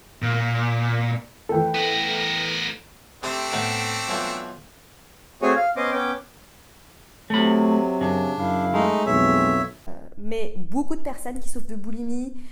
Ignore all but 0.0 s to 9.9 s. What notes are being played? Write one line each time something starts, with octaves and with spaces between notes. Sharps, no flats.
A#2
E3 A3 A4 G5
B3 A#4
C3 A3 C4 D4 D#6
A2 B3 D#4
B1 E3 F3
A3 C4 F#4 G#4 C#5 G#5
F5
B3 C#4 C5 D#5 D6
B3 C#4 G5 D6
C3 F#3 A3 B5
F#2 C#3 D4
F#2 E4 F5
G#3 A3 D#4
B1 F2 C#5 E5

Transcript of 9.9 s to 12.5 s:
mais beaucoup de personnes qui souffrent de boulimie